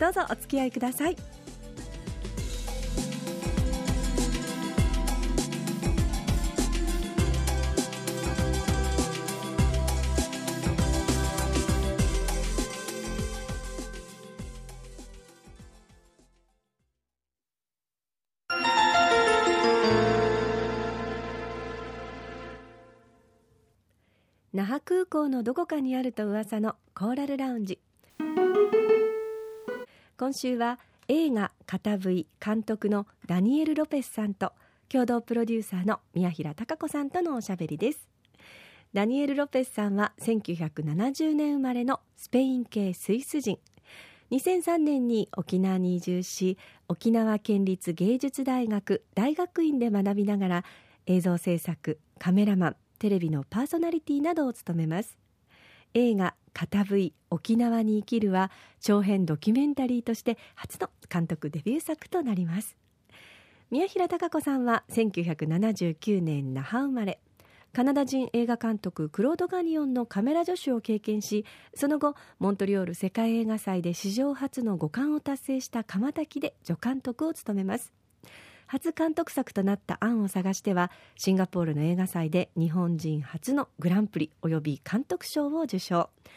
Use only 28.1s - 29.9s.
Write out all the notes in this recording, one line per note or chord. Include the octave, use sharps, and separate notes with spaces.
D#4
F#4
G#4
A4
A4
B4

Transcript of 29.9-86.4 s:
今週は映画「片 V」監督のダニエル・ロペスさんと 共同プロデューサーの宮平貴子さんとのおしゃべりです。ダニエル・ロペスさんは1970年生まれのスペイン系スイス人。2003年に沖縄に移住し 沖縄県立芸術大学大学院で学びながら映像制作カメラマンテレビのパーソナリティなどを務めます。映画片 V 沖縄に生きるは 長編ドキュメンタリーとして初の監督デビュー作となります。宮平貴子さんは1979年那覇生まれ。カナダ人映画監督クロード・ガニオンのカメラ助手を経験しその後モントリオール世界映画祭で史上初の五冠を達成した釜滝で助監督を務めます。初監督作となった案を探しては、シンガポールの映画祭で日本人初のグランプリ及び監督賞を受賞。